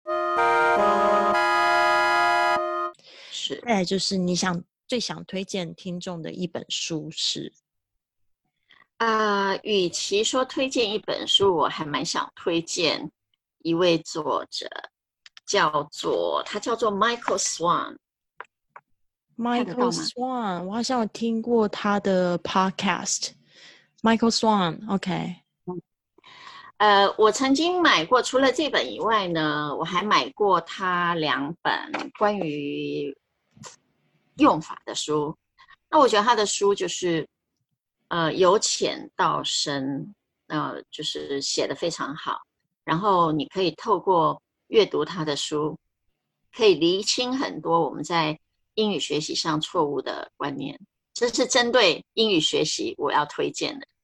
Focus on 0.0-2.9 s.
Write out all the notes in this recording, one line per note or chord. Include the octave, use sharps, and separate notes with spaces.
F4 D#5
A#4 F5 G5
G3 G#3 G#4
F5 G#5 B5